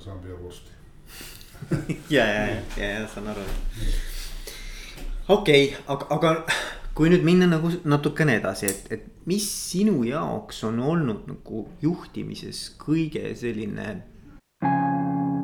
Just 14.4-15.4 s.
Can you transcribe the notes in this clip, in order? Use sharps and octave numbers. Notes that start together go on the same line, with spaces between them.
F2 C#3 G#5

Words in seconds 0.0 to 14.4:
saan peavorsti ja, ja, ja, ja, ja saan aru. okei okay,, aga, aga kui nüüd minna nagu natukene edasi, et, et mis sinu jaoks on olnud nagu juhtimises kõige selline